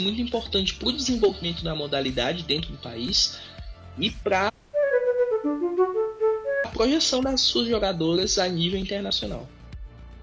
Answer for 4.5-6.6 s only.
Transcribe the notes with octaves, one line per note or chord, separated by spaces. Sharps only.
D5
C#5
B4
B4
B4
A4
D4
F4
F#4
A4
A4
C#5